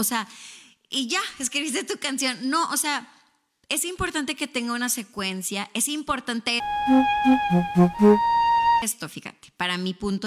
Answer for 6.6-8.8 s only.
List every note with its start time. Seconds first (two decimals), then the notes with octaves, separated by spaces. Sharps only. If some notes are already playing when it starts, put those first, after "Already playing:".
Already playing: G#5
6.88 C4
7.25 C4
7.50 F3
7.75 F3
8.00 G#3 A#5